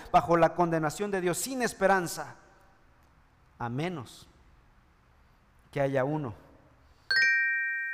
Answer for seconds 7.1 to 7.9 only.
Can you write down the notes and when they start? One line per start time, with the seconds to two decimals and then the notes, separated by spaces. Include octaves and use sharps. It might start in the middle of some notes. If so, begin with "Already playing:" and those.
7.11 G6
7.16 A#6
7.22 D7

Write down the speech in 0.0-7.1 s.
bajo la condenación de Dios, sin esperanza. A menos que haya uno,